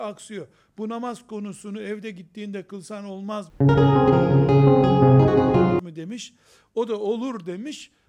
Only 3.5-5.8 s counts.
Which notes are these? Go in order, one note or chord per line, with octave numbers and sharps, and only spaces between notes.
C#3
A#4
C#3 G#4
C4
G#4
F3 A#4
C#3
C#3 G#4
C4
F#3 G#4
C3
D#4 G#4
F#4
C4 G#4
F#3 F4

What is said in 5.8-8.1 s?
mı demiş. O da olur demiş